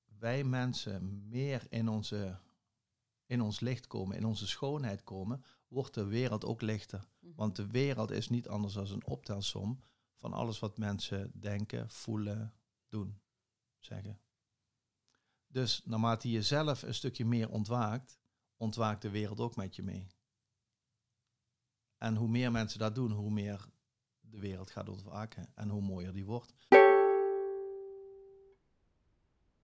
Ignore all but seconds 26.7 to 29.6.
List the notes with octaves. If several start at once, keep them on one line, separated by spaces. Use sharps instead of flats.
G4 A4 C#5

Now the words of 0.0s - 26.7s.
wij mensen meer in, onze, in ons licht komen, in onze schoonheid komen, wordt de wereld ook lichter. Mhm. Want de wereld is niet anders dan een optelsom van alles wat mensen denken, voelen, doen, zeggen. Dus naarmate je zelf een stukje meer ontwaakt, ontwaakt de wereld ook met je mee. En hoe meer mensen dat doen, hoe meer de wereld gaat ontwaken en hoe mooier die wordt.